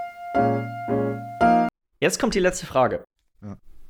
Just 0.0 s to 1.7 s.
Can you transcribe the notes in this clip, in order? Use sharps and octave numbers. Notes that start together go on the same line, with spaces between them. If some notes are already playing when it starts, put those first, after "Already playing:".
Already playing: F5
A#2 G#3 C#4 F5
A#2 G#3 C#4
F3 A#3 D#4 F5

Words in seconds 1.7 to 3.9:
Jetzt kommt die letzte Frage. Ja.